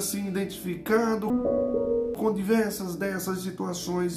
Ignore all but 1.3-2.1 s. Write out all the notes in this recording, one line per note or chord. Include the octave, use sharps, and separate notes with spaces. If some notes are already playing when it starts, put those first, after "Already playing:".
Already playing: B3
C#5
A#4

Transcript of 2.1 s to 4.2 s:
com diversas dessas situações